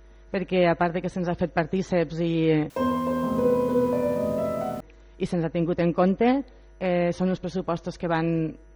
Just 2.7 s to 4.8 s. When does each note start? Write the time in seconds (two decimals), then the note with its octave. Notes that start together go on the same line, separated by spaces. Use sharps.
2.76 E2 C5
3.07 C5
3.23 F1
3.38 B4
3.69 B2 B4
3.93 D5
4.15 F1 D#5
4.38 E5
4.61 F#5